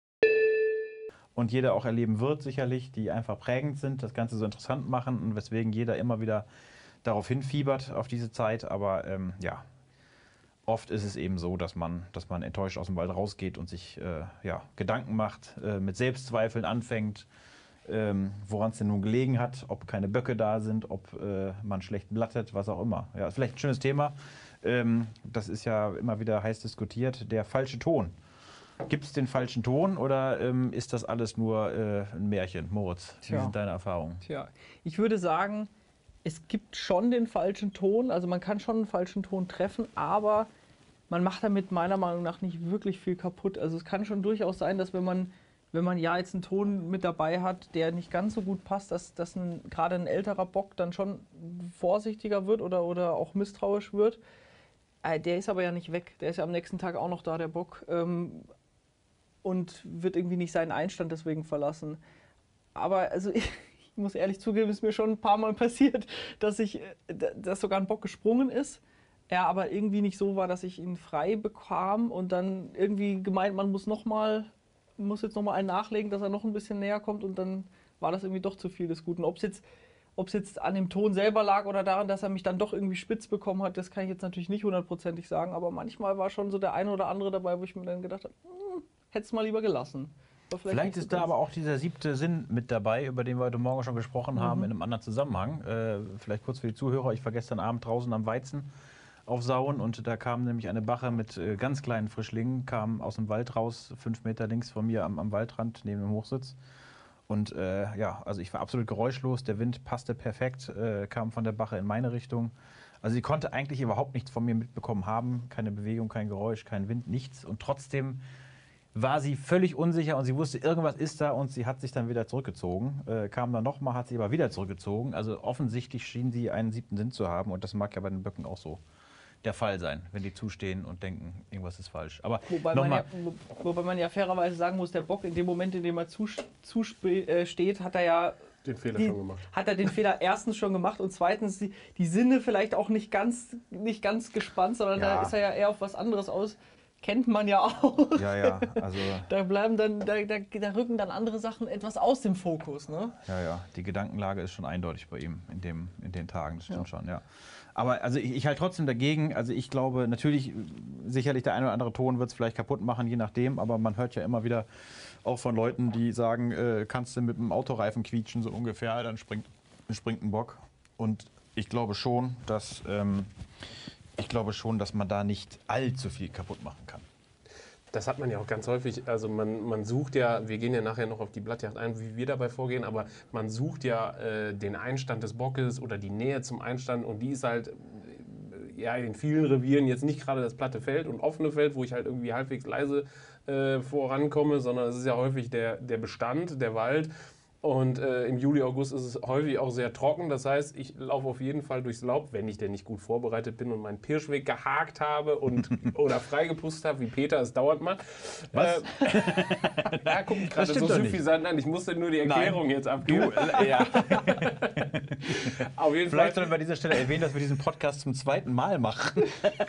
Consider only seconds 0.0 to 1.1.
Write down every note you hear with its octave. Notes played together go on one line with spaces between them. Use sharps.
A4